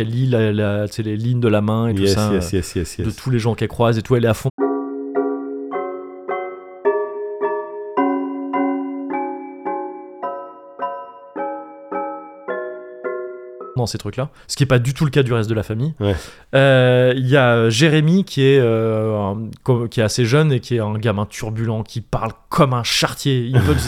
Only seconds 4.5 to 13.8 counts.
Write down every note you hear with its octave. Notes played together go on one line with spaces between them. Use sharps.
C#4 F4 G#4 B4 F5
C#4 F4 G#4 B4 F5
F#4 A#4 C#5 F#5 C#6
F#4 A#4 C#5 F#5 C#6
F4 G#4 D#5 A#5
F4 G#4 D#5 A#5
C#4 F#4 C#5 F#5 B5
C#4 F#4 C#5 F#5 B5
D#4 F#4 C#5 G#5
D#4 F#4 C#5 G#5
A#4 C#5 F5 B5
A#4 C#5 F5 B5
D#4 A#4 C#5 G#5
D#4 A#4 C#5 G#5
F#4 B4 D#5
F#4 B4 D#5
A#4